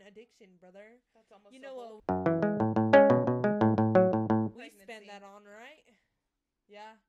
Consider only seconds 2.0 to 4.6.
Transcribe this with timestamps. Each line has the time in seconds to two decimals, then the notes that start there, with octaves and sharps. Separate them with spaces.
2.09 F#2
2.26 E3
2.43 G#3
2.60 A2
2.76 A2
2.93 G#3 C#4
3.10 B2
3.27 B2
3.44 G#3
3.61 A2
3.78 A2
3.95 F#3
4.13 A2
4.30 A2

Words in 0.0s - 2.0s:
addiction, brother. That's almost You know whole